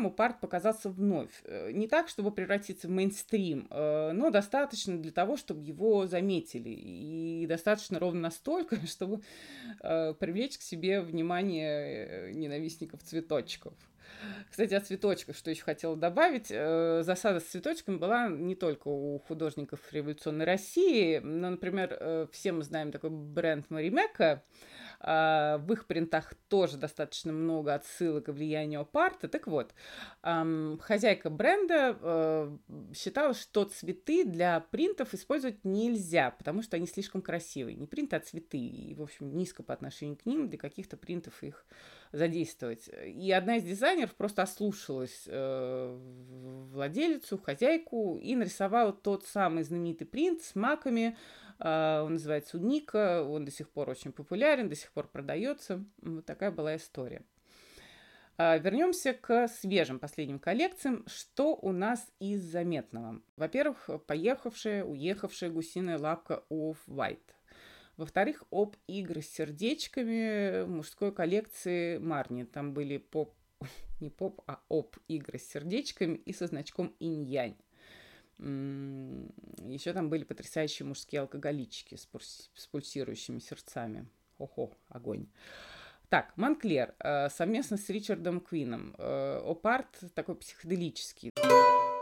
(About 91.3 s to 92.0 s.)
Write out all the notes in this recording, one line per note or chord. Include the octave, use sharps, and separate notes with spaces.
D5
C4
B4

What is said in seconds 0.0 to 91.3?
Упарт показался вновь. Э, не так, чтобы превратиться в мейнстрим, э, но достаточно для того, чтобы его заметили. И достаточно ровно настолько, чтобы э, привлечь к себе внимание ненавистников цветочков. Кстати, о цветочках, что еще хотела добавить. Засада с цветочками была не только у художников революционной России, но, например, все мы знаем такой бренд Маримека, а, в их принтах тоже достаточно много отсылок и влияния Опарта. Так вот, хозяйка бренда э, считала, что цветы для принтов использовать нельзя, потому что они слишком красивые. Не принты, а цветы. И, в общем, низко по отношению к ним для каких-то принтов их задействовать. И одна из дизайнеров просто ослушалась э, владелицу, хозяйку и нарисовала тот самый знаменитый принт с маками. Э, он называется Уника, он до сих пор очень популярен, до сих пор продается. Вот такая была история. Э, вернемся к свежим последним коллекциям. Что у нас из заметного? Во-первых, поехавшая, уехавшая гусиная лапка Off-White– во-вторых, об игры с сердечками мужской коллекции Марни. Там были поп, не поп, а об игры с сердечками и со значком инь-янь. Еще там были потрясающие мужские алкоголички с, с пульсирующими сердцами. Охо, огонь. Так, Монклер э, совместно с Ричардом Квином. Э, опарт такой психоделический,